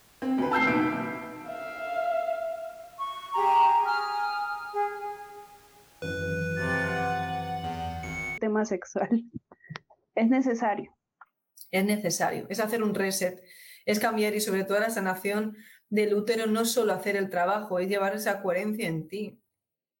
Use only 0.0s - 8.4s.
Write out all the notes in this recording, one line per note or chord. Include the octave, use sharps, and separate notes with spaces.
C4
D2 B4
A5 E6 G6 C7
F#1 B2 D#3 E5 D7
E5 F5
C#6
G4 G#4 A#5
G#5 D#6 F6
G#4
G#1 F#2 E3 B4
F2 C3 A6
F#5
E2
G#1 C#7